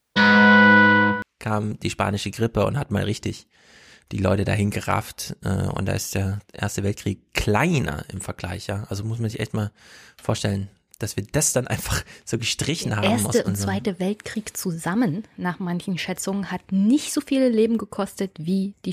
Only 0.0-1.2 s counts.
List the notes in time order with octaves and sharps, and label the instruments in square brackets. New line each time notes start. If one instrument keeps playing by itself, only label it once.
[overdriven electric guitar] G#2 [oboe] B4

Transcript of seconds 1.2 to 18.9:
kam die spanische Grippe und hat mal richtig die Leute dahin gerafft. Äh, und da ist der Erste Weltkrieg kleiner im Vergleich, ja. Also muss man sich echt mal vorstellen, dass wir das dann einfach so gestrichen der haben. Erste und Zweite Weltkrieg zusammen, nach manchen Schätzungen, hat nicht so viele Leben gekostet wie die